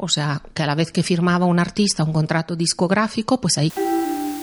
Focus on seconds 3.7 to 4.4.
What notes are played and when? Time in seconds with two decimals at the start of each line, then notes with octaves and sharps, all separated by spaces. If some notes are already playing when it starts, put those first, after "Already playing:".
3.76 E4 G4
4.05 D4